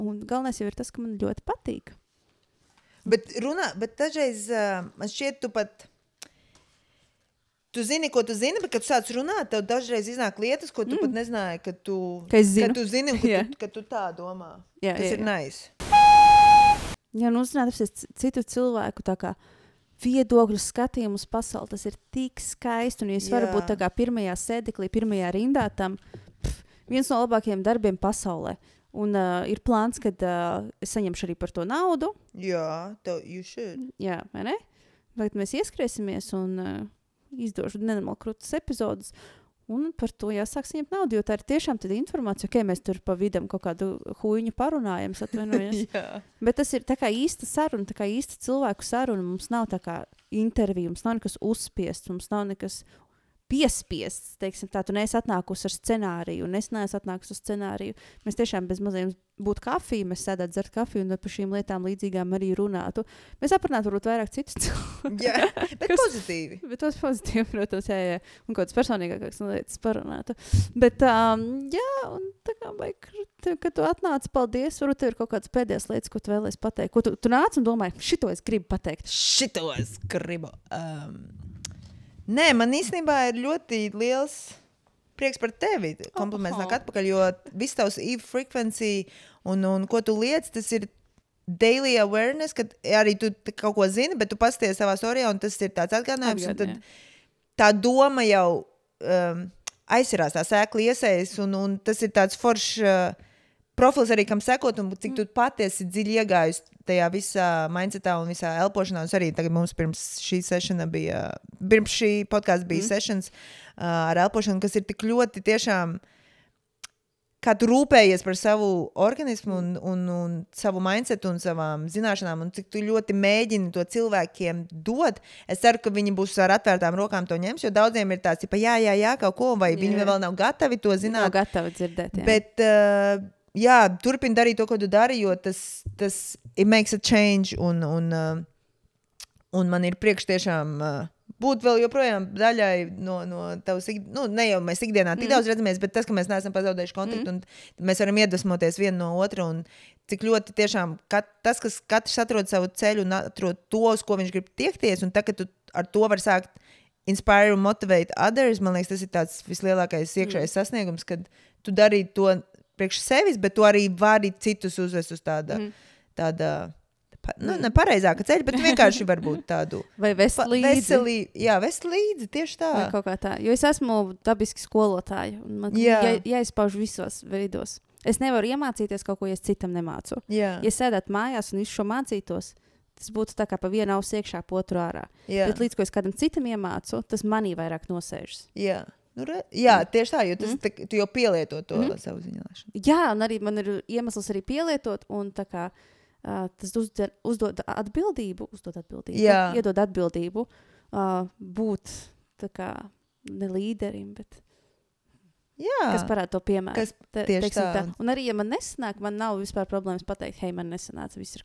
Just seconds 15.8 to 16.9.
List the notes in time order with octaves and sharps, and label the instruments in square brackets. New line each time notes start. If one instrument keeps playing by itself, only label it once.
[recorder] G#5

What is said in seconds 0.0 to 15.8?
Un galvenais jau ir tas, ka man ļoti patīk. bet, runā, bet dažreiz uh, man šķiet, tu pat. Tu zini, ko tu zini, bet, kad tu sāc runāt, tev dažreiz iznāk lietas, ko tu mm. pat nezināji, ka tu, Ka. Ka tu zini, ka, Jā. tu, ka tu tā domā. Jā, Tas jā, ir jā. nais.